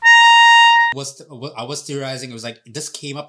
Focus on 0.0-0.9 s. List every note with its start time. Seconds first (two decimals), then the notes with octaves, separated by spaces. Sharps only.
0.05 A#5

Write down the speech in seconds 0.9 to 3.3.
was I was theorizing. It was like this came up